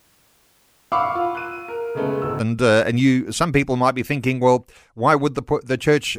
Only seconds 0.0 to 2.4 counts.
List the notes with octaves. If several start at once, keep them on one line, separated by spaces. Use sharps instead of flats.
F5 F#5 B5 C#6 D6 E6
F4
F#6 D#7
A#4
C#3 G#3 A3 B3
D1 E6